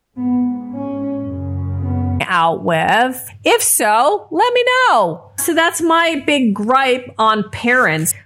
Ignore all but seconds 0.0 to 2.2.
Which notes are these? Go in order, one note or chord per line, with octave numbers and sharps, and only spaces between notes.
G#2 B3
C#4
F#2 C#3
B3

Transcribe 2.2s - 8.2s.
out with? If so, let me know. So that's my big gripe on parents.